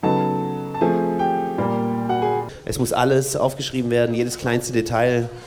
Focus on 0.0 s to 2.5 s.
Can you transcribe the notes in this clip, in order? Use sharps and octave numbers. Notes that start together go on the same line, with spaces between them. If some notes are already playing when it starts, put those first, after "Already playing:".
C#3 F#3 B3 D#4 A4 A5
A5
F3 A3 C4 G#4 G#5
G4 G5
A#2 G3 A#3
F#4 F#5
G#4 G#5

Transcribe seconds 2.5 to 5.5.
Es muss alles aufgeschrieben werden, jedes kleinste Detail